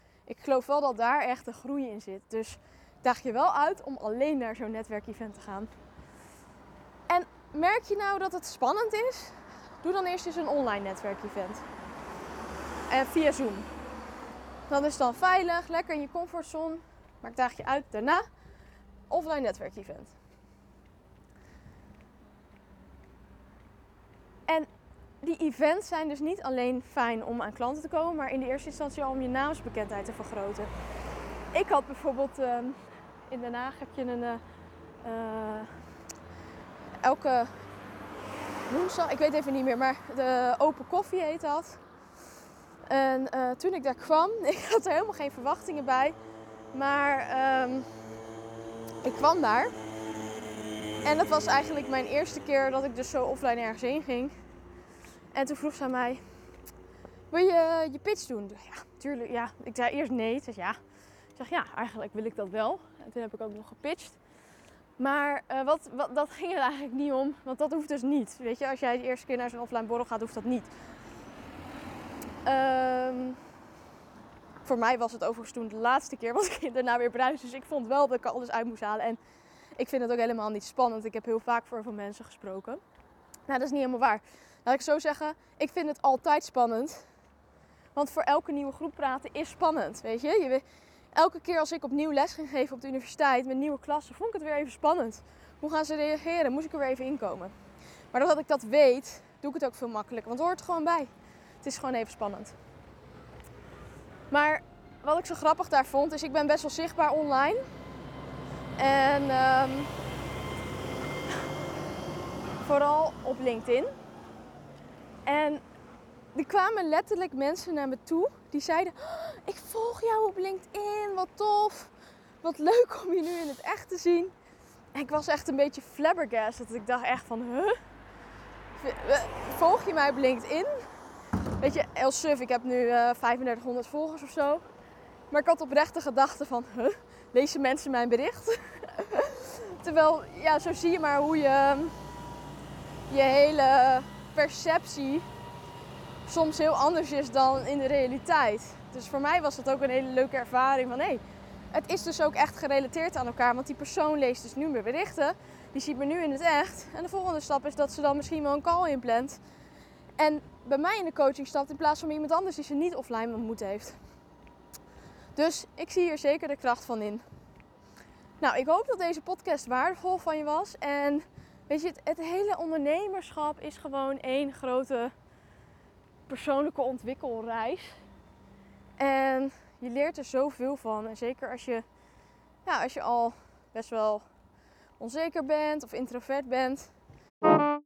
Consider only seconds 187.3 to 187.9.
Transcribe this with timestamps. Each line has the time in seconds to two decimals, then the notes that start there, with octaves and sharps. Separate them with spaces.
187.43 D#2 D3 F3 G#3 D#4
187.58 D4